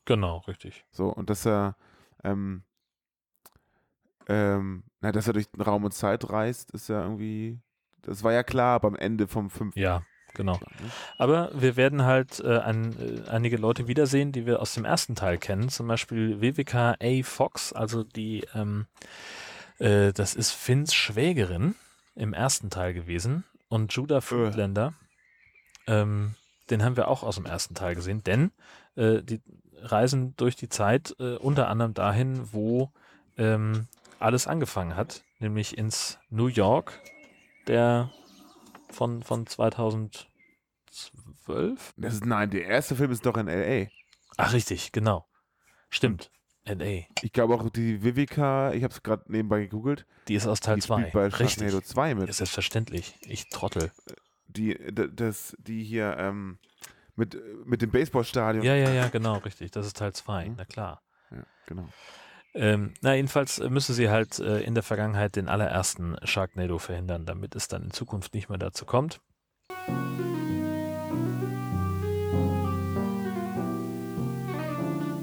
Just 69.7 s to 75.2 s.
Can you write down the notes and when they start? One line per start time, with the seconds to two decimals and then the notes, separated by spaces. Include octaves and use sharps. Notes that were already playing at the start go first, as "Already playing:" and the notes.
Already playing: F#4
69.88 C3 F3 A#3 C#4
70.19 F4
70.34 D#4
70.49 G2 D#3 F#3 B3
71.11 B2 F#3 B3 D4 E4
71.26 F#4
71.41 G4
71.72 F#2 D#3 F#3
72.02 G#4
72.33 F#2 C#3 E3 G3 C4
72.64 G4
72.95 A#2 G3 A#3
73.25 F#4
73.35 F4
73.46 F#4
73.56 A#2 F#3 B3 E4 G4
74.17 C#2 C3 F3 A#3
74.48 F#4
74.54 D4
74.59 D#4
74.68 D4
74.78 D3 F3 G#3 C#4 E4
75.00 D4